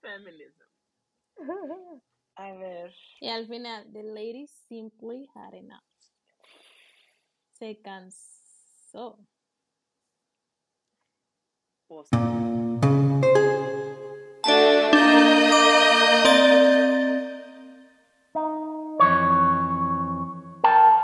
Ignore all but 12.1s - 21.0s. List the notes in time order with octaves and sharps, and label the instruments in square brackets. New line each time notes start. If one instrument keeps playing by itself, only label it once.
[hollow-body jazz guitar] A#2
C#3
C5
G#4
[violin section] A3 D4 F#4 [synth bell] D5 A5
[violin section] A#3 D#5 G6 [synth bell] D4
[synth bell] D6
C4 D5 A6
[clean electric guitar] D#4
F2 E3 C#5
A#4 G5 A5